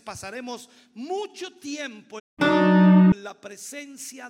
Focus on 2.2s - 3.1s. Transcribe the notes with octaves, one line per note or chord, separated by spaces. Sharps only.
F#3 D4 D#4